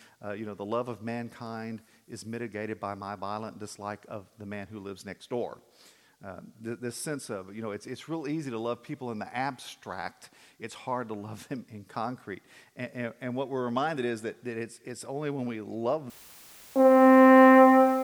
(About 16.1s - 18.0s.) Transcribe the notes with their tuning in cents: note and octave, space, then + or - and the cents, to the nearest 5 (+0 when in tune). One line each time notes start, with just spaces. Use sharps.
C4 +0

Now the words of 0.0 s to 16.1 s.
uh, you know, the love of mankind is mitigated by my violent dislike of the man who lives next door. Uh, th- this sense of, you know, it's, it's real easy to love people in the abstract. It's hard to love them in concrete. And, and, and, what we're reminded is that, that it's, it's only when we love